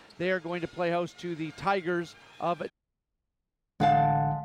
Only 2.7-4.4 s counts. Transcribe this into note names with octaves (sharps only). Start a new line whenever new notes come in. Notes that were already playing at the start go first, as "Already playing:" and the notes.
A1 D3 G#3 F5 F#5 A5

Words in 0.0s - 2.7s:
they are going to play host to the Tigers of